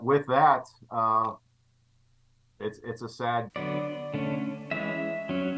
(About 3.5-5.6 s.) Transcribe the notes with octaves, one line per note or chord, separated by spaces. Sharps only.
D3 F#3 B3 D5
D3 A3 C#4
E3 G#3 C#4 E5
F#3 C#4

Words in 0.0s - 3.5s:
with that, uh, it's it's a sad